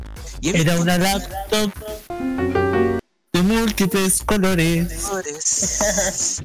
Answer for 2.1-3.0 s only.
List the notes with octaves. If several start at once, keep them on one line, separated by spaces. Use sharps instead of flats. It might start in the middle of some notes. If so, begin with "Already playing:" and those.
Already playing: F4
C4
F#2 F#4
F#2 G4
A#3 F#4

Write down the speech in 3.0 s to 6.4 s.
de múltiples colores.